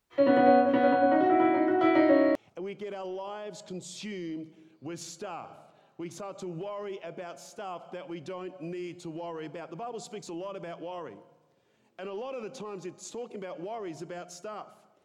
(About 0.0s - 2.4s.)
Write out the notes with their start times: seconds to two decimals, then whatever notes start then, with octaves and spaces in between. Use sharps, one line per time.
0.18 C#4
0.26 B3
0.37 B3
0.46 C#4
0.65 C#4
0.73 B3
0.83 C#4
0.92 B3
1.02 C#4
1.11 D#4
1.20 F#4
1.30 E4
1.40 E4
1.54 D#4
1.68 F#4
1.81 E4
1.95 D#4
2.09 C#4